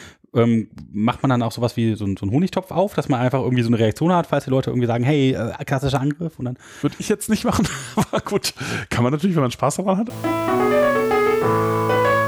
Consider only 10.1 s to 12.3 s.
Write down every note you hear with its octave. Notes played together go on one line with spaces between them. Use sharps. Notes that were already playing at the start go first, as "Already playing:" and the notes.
Already playing: A2 E3
E4
B2 F#4
G#4
D5
C#5
A4
G#4
A4
A2 E3
B4
C#5